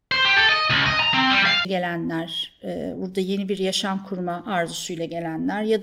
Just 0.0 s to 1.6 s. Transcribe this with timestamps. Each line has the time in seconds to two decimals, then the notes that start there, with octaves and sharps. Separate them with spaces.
0.12 C5
0.25 G4
0.37 A4
0.49 D#5
0.70 C#2
0.86 D#5
1.00 A#5
1.14 C4
1.30 G3
1.46 F5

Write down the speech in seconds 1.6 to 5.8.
gelenler, e, burada yeni bir yaşam kurma arzusuyla gelenler ya